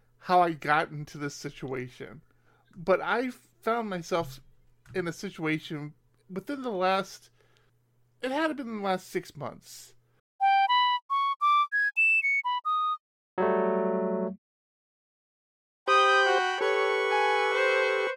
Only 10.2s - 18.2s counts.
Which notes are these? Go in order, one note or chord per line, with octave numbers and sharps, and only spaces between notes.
G5
B5
C#6
D6
G#6
E7
C#7
B5
D#6
F#3 G3 A3
G4 C5 G5 B5 D#6 G6
F#4
G4 A4 B4 C#5 C#6
G#5
C5